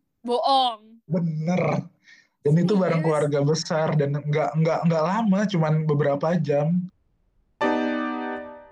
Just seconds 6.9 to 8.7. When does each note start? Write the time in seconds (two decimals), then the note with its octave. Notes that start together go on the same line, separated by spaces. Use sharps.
7.61 B3 D#4 G4 D5 A5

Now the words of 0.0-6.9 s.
Bohong. Bener. Dan itu bareng Serius? keluarga besar dan nggak nggak nggak lama, cuman beberapa jam.